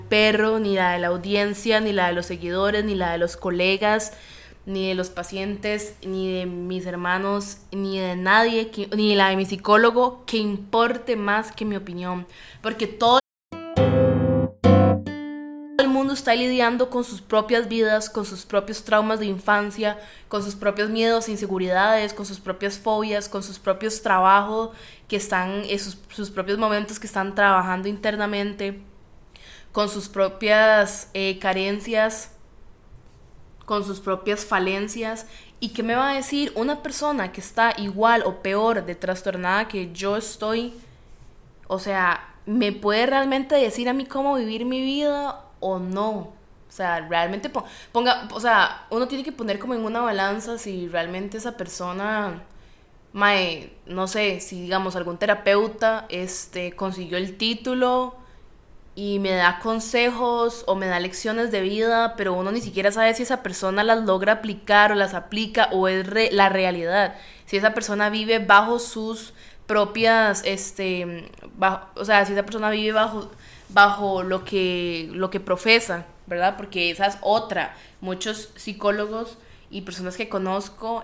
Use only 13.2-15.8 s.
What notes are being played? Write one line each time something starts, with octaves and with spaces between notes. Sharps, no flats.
E4
E2 G#2 C3 E3 C4
G2 E3 A3 B3 C4 F4
D4